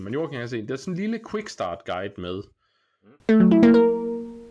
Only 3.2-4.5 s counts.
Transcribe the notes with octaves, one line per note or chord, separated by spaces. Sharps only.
A3
F#3
E4
A#3
A#4